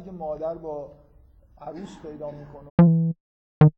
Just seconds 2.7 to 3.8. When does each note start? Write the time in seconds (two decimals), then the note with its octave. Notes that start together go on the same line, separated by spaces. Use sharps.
2.79 F3
2.87 E3
3.61 D#3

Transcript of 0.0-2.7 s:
که مادر با عروس پیدا می‌کنه